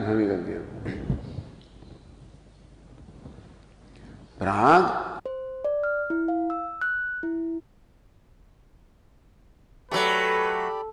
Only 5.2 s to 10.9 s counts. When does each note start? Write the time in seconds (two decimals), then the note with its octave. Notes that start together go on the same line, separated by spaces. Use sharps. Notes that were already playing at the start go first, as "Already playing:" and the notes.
5.26 C5
5.64 D5
5.83 F6
6.10 E4
6.28 F5
6.50 E6
6.81 F#6
7.23 E4
9.91 F#3 A3 G4 A4 B4 D5 B5